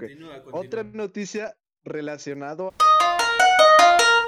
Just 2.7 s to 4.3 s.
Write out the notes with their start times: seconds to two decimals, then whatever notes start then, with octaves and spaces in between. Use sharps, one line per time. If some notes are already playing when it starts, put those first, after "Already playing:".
2.80 D#5
3.00 F4
3.19 A#4
3.40 F#5
3.59 D#5
3.79 F4
3.99 A#4